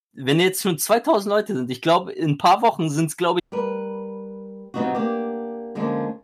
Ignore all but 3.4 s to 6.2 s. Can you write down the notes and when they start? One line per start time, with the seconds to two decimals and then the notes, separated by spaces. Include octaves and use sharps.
3.52 G3 A#4 B4
4.74 C3 F#3 B3 D#4 F4 F#4
4.95 A#3 D4 G4
5.75 D3 F3 G#3 A#3 C#4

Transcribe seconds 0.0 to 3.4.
wenn jetzt schon 2000 Leute sind, ich glaube, in ein paar Wochen sind es, glaube